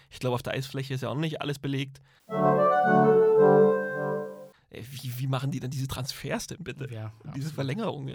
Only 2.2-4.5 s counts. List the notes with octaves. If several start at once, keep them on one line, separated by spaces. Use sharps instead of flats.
D3 F#3 A3 E5
C5
D5
F#5
D3 F#3 A3 F#5
A4
A4
D3 G3 C5
D3 G3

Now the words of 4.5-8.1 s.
Äh, Wie, wie machen die dann diese Transfers denn bitte? Ja, Und diese. Verlängerungen.